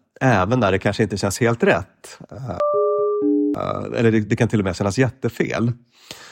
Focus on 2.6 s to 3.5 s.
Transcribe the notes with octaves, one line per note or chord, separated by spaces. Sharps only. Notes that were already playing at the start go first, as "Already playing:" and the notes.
Already playing: D5 D6
G#4
G#4
D4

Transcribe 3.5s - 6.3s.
Eller det, det, kan till och med kännas jättefel.